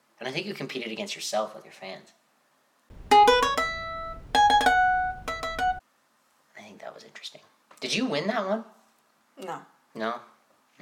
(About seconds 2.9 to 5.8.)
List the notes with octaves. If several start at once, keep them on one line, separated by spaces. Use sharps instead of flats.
G#4
B4
C#5
E5
G#5
G#5
G#5
F#5
E5
E5
F#5